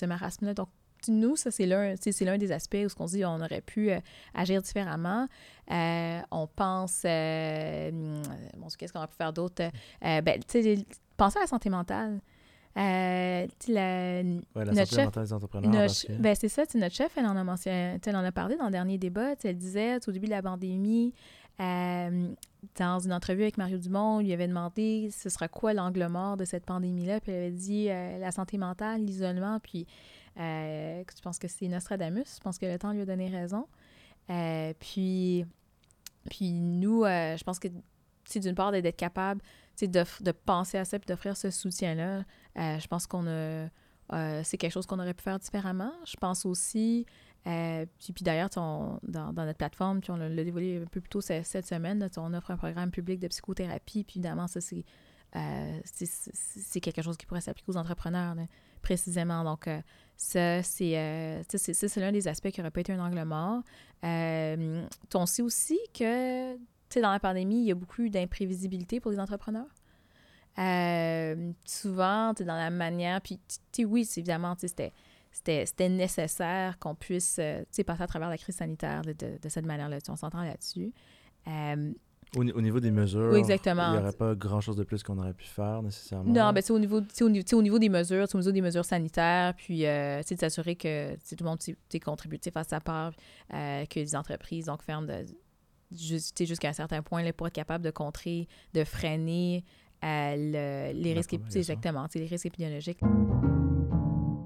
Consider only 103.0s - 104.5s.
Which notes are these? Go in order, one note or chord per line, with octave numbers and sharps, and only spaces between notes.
E2 A2 G#3 A#3
B1 G2 B2
E2 C3 D#3 C#4
D#1 D2 E3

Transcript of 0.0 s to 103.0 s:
marasme-là. Donc, nous, ça, c'est l'un, l'un des aspects où on se dit on aurait pu euh, agir différemment. Euh, on pense, bon, qu'est-ce qu'on aurait pu faire d'autre? ben, penser à la santé mentale. Euh, la, notre chef, des entrepreneurs. ben c'est ça, notre chef, elle en a mentionné, elle en a parlé dans le dernier débat. Elle disait au début de la pandémie, euh, dans une entrevue avec Mario Dumont, on lui avait demandé ce sera quoi l'angle mort de cette pandémie-là. Puis elle avait dit euh, la santé mentale, l'isolement. Puis je pense que c'est Nostradamus? Je pense que le temps lui a donné raison. puis, puis nous, je pense que d'une part, d'être capable de, de penser à ça et d'offrir ce soutien-là, euh, je pense qu'on a. Euh, c'est quelque chose qu'on aurait pu faire différemment. Je pense aussi, euh, puis, puis d'ailleurs, dans, dans, notre plateforme, puis on l'a dévoilé un peu plus tôt cette, semaine, on offre un programme public de psychothérapie, puis évidemment, ça, c'est c'est quelque chose qui pourrait s'appliquer aux entrepreneurs, précisément. Donc, ça, c'est c'est l'un des aspects qui aurait pas été un angle mort. on sait aussi que sais, dans la pandémie, il y a beaucoup d'imprévisibilité pour les entrepreneurs. Euh, souvent, tu dans la manière, puis oui, évidemment, c'était c'était nécessaire qu'on puisse euh, passer à travers la crise sanitaire de, de, cette manière-là. On s'entend là-dessus. Euh, au, niveau des mesures, oui, exactement. il n'y aurait pas grand-chose de plus qu'on aurait pu faire nécessairement. Non, mais c'est au niveau, au, niveau, au niveau des mesures, au niveau des mesures sanitaires, puis euh, de s'assurer que tout le monde est contributif à sa part, que les entreprises donc ferment de, jusqu'à un certain point là, pour être capable de contrer, de freiner euh, les risques exactement les risques épidémiologiques